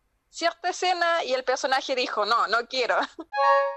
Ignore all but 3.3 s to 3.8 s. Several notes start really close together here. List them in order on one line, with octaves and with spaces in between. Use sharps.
G#5 C#5 A#5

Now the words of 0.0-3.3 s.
cierta escena y el personaje dijo, no, no quiero.